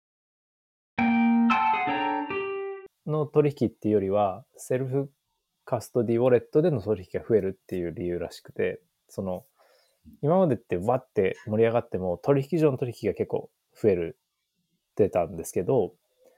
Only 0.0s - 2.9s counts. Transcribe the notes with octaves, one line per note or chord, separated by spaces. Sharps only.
A#3 G5
F#5 G5 A5 C6 E6
G#4 F#5
D4 A4 C#5 G5 A#5
G4